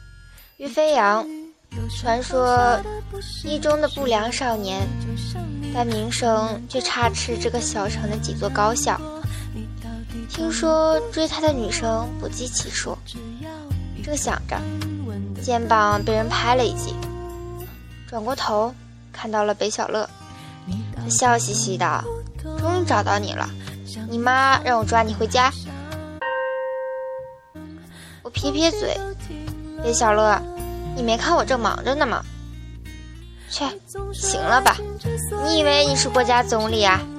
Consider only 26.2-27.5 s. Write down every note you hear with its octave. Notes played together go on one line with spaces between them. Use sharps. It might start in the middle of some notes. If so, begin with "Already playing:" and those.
C5 A#5 G6